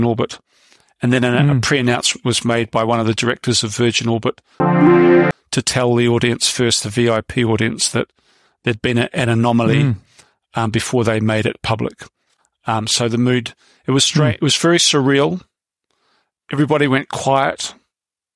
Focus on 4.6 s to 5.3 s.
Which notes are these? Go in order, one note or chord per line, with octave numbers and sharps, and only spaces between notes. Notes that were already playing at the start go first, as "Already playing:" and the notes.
Already playing: D3 F3 C4
D4
F4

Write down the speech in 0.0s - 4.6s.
Orbit. And then a, mm. a pre announcement was made by one of the directors of Virgin Orbit